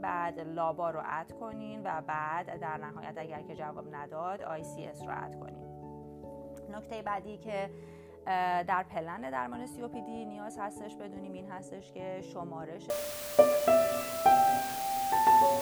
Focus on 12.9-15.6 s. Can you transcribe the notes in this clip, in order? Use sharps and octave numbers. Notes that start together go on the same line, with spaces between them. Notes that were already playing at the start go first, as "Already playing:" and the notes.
Already playing: D5
D5
E5
G5
A5
A5
C#5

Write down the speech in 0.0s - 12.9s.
بعد LABA رو add کنین و بعد در نهایت اگر که جواب نداد ICS رو add کنین. نکته بعدی که در پلن درمان COPD نیاز هستش بدونیم این هستش که شمارش